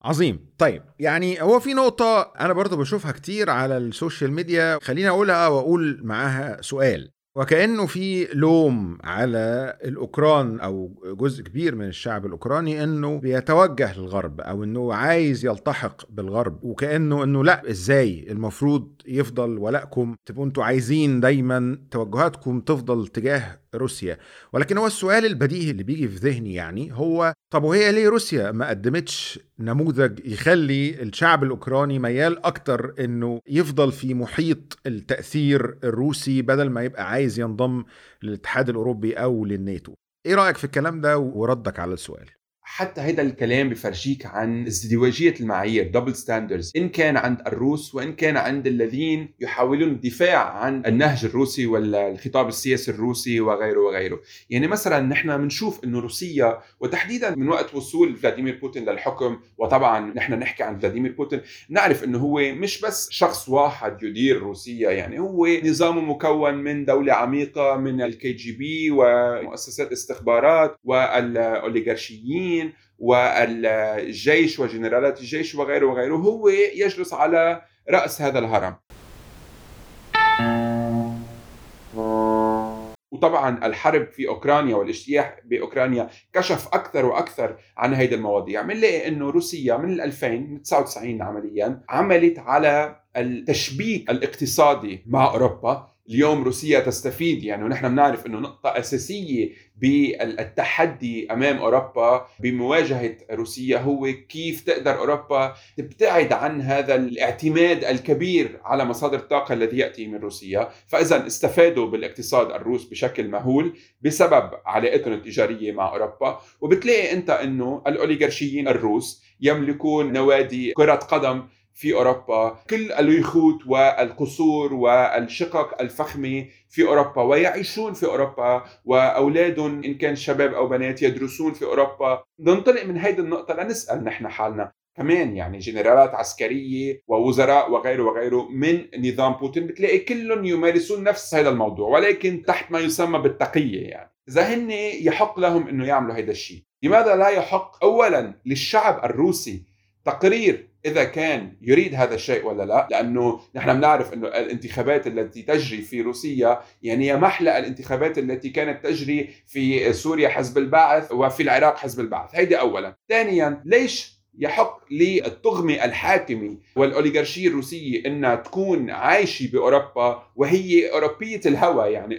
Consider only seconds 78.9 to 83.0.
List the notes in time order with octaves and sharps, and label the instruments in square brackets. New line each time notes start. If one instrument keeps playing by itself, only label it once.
[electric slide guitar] A4
A#2
[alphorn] A2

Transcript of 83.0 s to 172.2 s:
وطبعا الحرب في أوكرانيا والاجتياح بأوكرانيا كشف أكثر وأكثر عن هيدي المواضيع. بنلاقي إنه روسيا من 2000 من 99 عمليا عملت على التشبيك الاقتصادي مع أوروبا. اليوم روسيا تستفيد. يعني ونحن بنعرف إنه نقطة أساسية بالتحدي أمام أوروبا بمواجهة روسيا هو كيف تقدر أوروبا تبتعد عن هذا الاعتماد الكبير على مصادر الطاقة الذي يأتي من روسيا. فإذا استفادوا بالاقتصاد الروس بشكل مهول بسبب علاقتهم التجارية مع أوروبا. وبتلاقي أنت أنه الأوليغارشيين الروس يملكون نوادي كرة قدم في أوروبا كل اليخوت والقصور والشقق الفخمة في أوروبا ويعيشون في أوروبا وأولادهم إن كان شباب أو بنات يدرسون في أوروبا. ننطلق من هيدي النقطة لنسأل نحن حالنا. كمان يعني جنرالات عسكرية ووزراء وغيره وغيره من نظام بوتين بتلاقي كلهم يمارسون نفس هذا الموضوع ولكن تحت ما يسمى بالتقية يعني. إذا هن يحق لهم إنه يعملوا هذا الشيء لماذا لا يحق اولا للشعب الروسي تقرير إذا كان يريد هذا الشيء ولا لا لأنه نحن بنعرف إنه الانتخابات التي تجري في روسيا يعني هي محلى الانتخابات التي كانت تجري في سوريا حزب البعث وفي العراق حزب البعث. هيدي اولا. ثانيا ليش يحق للطغمة الحاكمة والأوليغارشية الروسية أنها تكون عايشة بأوروبا وهي أوروبية الهوى يعني